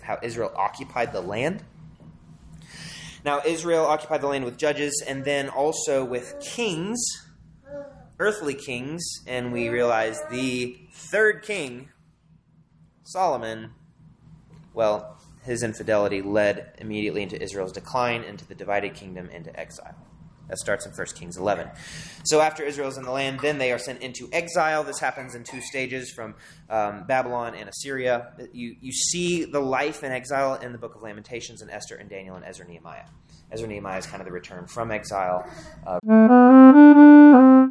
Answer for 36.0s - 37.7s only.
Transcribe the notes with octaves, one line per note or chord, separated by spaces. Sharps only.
A3
B3
C4
D4
D4
B3
C4